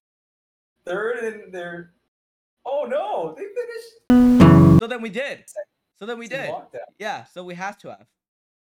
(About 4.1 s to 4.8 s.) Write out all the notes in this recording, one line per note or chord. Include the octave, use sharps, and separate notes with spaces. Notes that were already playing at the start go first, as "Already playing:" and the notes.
Already playing: B3
F#2 C#3 E3